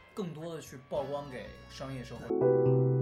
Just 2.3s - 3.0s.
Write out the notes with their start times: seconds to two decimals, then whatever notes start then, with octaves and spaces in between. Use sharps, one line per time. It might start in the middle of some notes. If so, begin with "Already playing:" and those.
Already playing: A3 C4 E4 F#4 A4
2.41 C3 G4 B4
2.66 C3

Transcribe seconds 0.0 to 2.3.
更多的去曝光给商业社会。